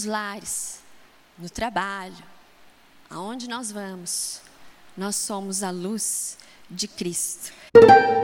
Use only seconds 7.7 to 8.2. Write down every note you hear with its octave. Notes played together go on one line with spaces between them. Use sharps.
A#4
A4
G5